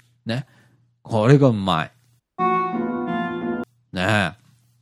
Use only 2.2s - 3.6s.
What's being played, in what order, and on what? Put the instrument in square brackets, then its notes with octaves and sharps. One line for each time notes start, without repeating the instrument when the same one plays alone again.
[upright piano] F3 [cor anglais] F#4
[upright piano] B3 F4
[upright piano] F3 [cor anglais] F4
[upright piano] B3 F4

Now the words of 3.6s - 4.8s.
ねえ